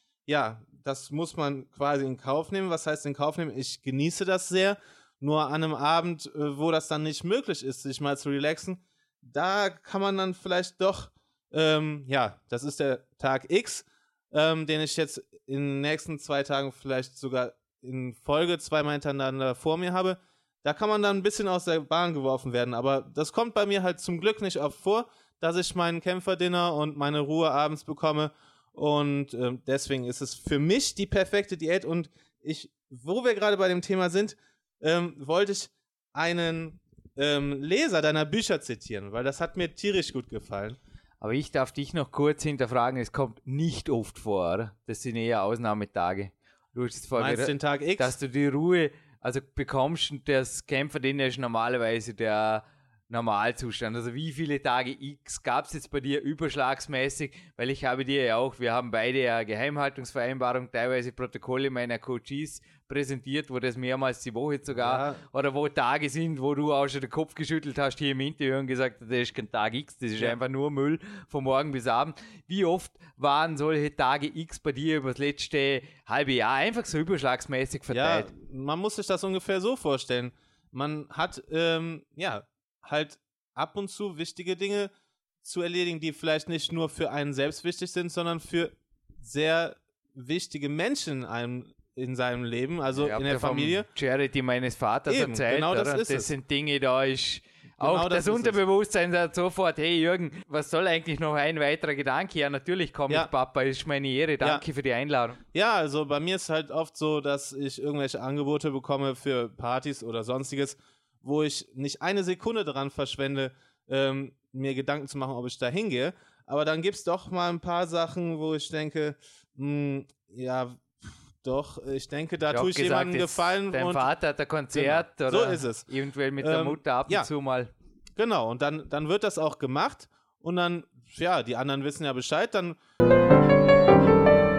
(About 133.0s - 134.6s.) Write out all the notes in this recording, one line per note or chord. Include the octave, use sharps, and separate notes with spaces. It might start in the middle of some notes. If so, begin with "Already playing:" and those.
Already playing: A#2 F3 G#3 B3 B4
C5
D3 G3 C4 C5
C#5
C#5
F#2 D#3 G3 C4 G4
A4
D5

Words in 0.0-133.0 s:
ja, das muss man quasi in Kauf nehmen. Was heißt in Kauf nehmen? Ich genieße das sehr. Nur an einem Abend, äh, wo das dann nicht möglich ist, sich mal zu relaxen, da kann man dann vielleicht doch, ähm, ja, das ist der Tag X, ähm, den ich jetzt in den nächsten zwei Tagen vielleicht sogar in Folge zweimal hintereinander vor mir habe. Da kann man dann ein bisschen aus der Bahn geworfen werden, aber das kommt bei mir halt zum Glück nicht oft vor, dass ich meinen Kämpferdinner und meine Ruhe abends bekomme und ähm, deswegen ist es für mich die perfekte Diät und ich, wo wir gerade bei dem Thema sind, ähm, wollte ich einen ähm, Leser deiner Bücher zitieren, weil das hat mir tierisch gut gefallen. Aber ich darf dich noch kurz hinterfragen, es kommt nicht oft vor? Das sind eher Ausnahmetage. Du hast vorher Meinst den Tag X? dass du die Ruhe, also bekommst und das Kämpfer, den ist normalerweise der Normalzustand. Also wie viele Tage X gab es jetzt bei dir überschlagsmäßig? Weil ich habe dir ja auch, wir haben beide ja Geheimhaltungsvereinbarung, teilweise Protokolle meiner Coaches präsentiert, wo das mehrmals die Woche sogar, Ja. oder wo Tage sind, wo du auch schon den Kopf geschüttelt hast hier im Interview und gesagt, das ist kein Tag X, das ist Ja. einfach nur Müll von morgen bis Abend. Wie oft waren solche Tage X bei dir über das letzte halbe Jahr einfach so überschlagsmäßig Ja, verteilt? man muss sich das ungefähr so vorstellen. Man hat, ähm, ja, halt ab und zu wichtige Dinge zu erledigen, die vielleicht nicht nur für einen selbst wichtig sind, sondern für sehr wichtige Menschen in einem in seinem Leben, also hab in der ja Familie. Charity meines Vaters Eben, erzählt, genau das oder? ist das es. sind Dinge, da ist auch das das. Unterbewusstsein sagt sofort, hey Jürgen, was soll eigentlich noch ein weiterer Gedanke? Ja, natürlich komme Ja. ich, Papa, ist meine Ehre, danke für die Einladung. Ja, also bei mir ist halt oft so, dass ich irgendwelche Angebote bekomme für Partys oder sonstiges, wo ich nicht eine Sekunde dran verschwende, ähm, mir Gedanken zu machen, ob ich da hingehe. Aber dann gibt's doch mal ein paar Sachen, wo ich denke, mh, ja, doch, ich denke, da Ich tue ich gesagt, jemandem gefallen. Dein Vater hat ein Konzert Genau, oder so ist es. eventuell mit der Ähm, Mutter ab und ja. zu mal. Genau, und dann, dann wird das auch gemacht und dann, ja, die anderen wissen ja Bescheid, dann